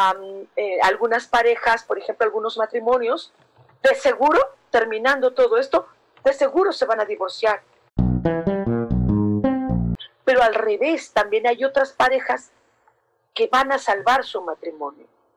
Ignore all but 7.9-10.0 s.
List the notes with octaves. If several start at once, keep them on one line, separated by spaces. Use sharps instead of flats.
B1
E3
G3
A#2
B1
G#2
C4
A#1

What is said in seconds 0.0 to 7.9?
Eh, algunas parejas, por ejemplo, algunos matrimonios, de seguro, terminando todo esto, de seguro se van a divorciar.